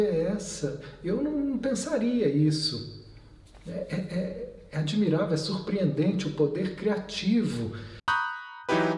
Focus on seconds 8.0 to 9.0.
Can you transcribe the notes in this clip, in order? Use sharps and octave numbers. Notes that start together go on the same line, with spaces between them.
A#5 B5 C#6 D#6 F#6 G6
E3 F#3 D#4 E4 G4 B4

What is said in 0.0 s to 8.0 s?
é essa? Eu não pensaria isso. É, é, é, é admirável, é surpreendente o poder criativo